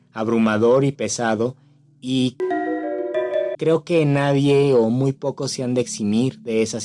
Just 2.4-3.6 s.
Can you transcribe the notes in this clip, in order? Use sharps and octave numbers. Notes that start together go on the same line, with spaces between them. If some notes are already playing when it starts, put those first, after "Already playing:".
Already playing: F#4
D#4 F5
B4
D5
F4
F#4 D#5
D5 D#5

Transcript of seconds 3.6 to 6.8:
creo que nadie o muy pocos se han de eximir de esas